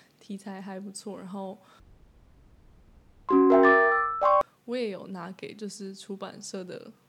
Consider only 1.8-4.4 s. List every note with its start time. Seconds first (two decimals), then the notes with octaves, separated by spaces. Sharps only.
3.29 C#4 F#4 C6
3.50 A#4 E5 G5
3.63 D6 A6
3.92 E6
4.21 D5 G5 C6 C#6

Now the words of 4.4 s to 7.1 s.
我也有拿给就是出版社的